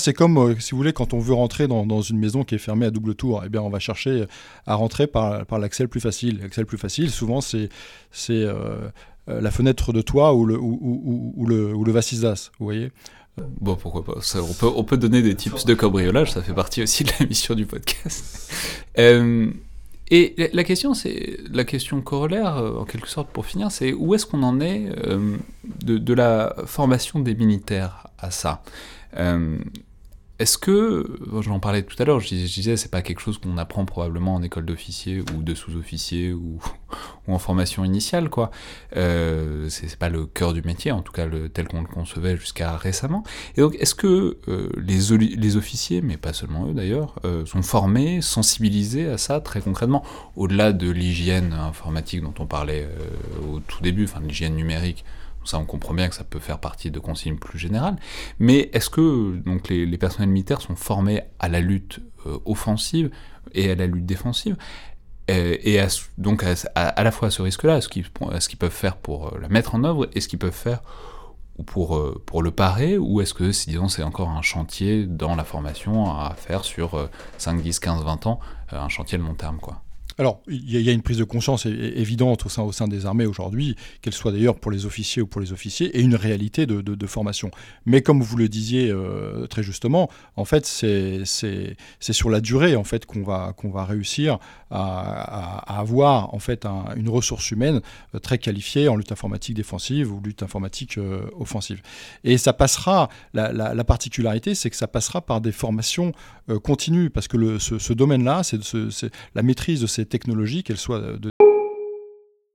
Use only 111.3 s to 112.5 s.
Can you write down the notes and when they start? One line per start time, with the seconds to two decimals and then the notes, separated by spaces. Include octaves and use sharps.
111.40 G#4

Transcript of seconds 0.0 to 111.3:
C'est comme, euh, si vous voulez, quand on veut rentrer dans, une maison qui est fermée à double tour, eh bien, on va chercher à rentrer par, l'accès le plus facile. L'accès le plus facile, souvent, c'est euh, la fenêtre de toit ou le ou, le ou vous voyez. Bon, pourquoi pas. on, peut, on peut donner des tips de cambriolage, ça fait partie aussi de la mission du podcast. euh, et la question, c'est la question corollaire, euh, en quelque sorte, pour finir, c'est où est-ce qu'on en est euh, de, de, la formation des militaires à ça? Euh, est-ce que, j'en parlais tout à l'heure, je, disais, c'est pas quelque chose qu'on apprend probablement en école d'officier ou de sous-officier ou, en formation initiale, quoi. Euh, c'est pas le cœur du métier, en tout cas tel qu'on le concevait jusqu'à récemment. Et donc, est-ce que euh, les, officiers, mais pas seulement eux d'ailleurs, euh, sont formés, sensibilisés à ça très concrètement, au-delà de l'hygiène informatique dont on parlait euh, au tout début, enfin l'hygiène numérique ça, on comprend bien que ça peut faire partie de consignes plus générales. Mais est-ce que donc, les, personnels militaires sont formés à la lutte euh, offensive et à la lutte défensive? Euh, et, donc à, la fois à ce risque-là, ce qu'ils peuvent faire pour euh, la mettre en œuvre? Et ce qu'ils peuvent faire pour, pour le parer, ou est-ce que, c'est encore un chantier dans la formation à faire sur 5, 10, 15, 20 ans, un chantier de long terme, quoi? Alors, il y, a une prise de conscience évidente au sein, des armées aujourd'hui, qu'elle soit d'ailleurs pour les officiers ou pour les officiers, et une réalité de, formation. Mais comme vous le disiez euh, très justement, en fait, c'est sur la durée en fait qu'on va, réussir à, avoir en fait une ressource humaine euh, très qualifiée en lutte informatique défensive ou lutte informatique euh, offensive. Et ça passera, la, particularité, c'est que ça passera par des formations continues, parce que ce domaine-là, c'est la maîtrise de ces technologies, qu'elles soient euh, de